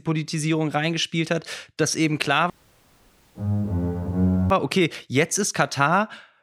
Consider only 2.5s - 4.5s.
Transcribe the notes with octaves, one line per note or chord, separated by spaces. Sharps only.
G#2
F2
F#2